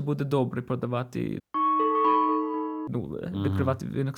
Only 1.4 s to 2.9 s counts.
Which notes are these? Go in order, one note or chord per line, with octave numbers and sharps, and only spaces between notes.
D#4 C#6
A4
C#6
D#4 B5
A4
D#4